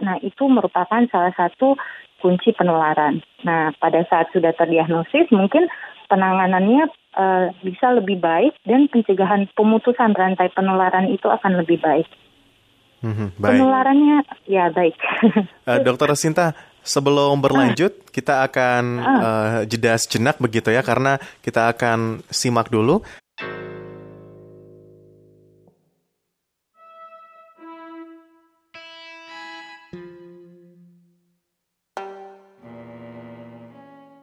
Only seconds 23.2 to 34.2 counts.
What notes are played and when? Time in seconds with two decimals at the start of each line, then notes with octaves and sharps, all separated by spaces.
23.38 G#1 F#3 C4 F#4 E5 A5
26.78 E5
27.58 E4
28.75 E4
29.28 G#5 B5
29.93 F3
31.97 G3
32.60 E2 A#2
33.72 C#4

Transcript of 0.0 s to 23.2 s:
Nah, itu merupakan salah satu kunci penularan. Nah, pada saat sudah terdiagnosis, mungkin penanganannya uh, bisa lebih baik dan pencegahan pemutusan rantai penularan itu akan lebih baik. Hmm, baik. Penularannya ya baik. uh, Dokter Sinta, sebelum berlanjut uh. kita akan uh, jeda sejenak begitu ya karena kita akan simak dulu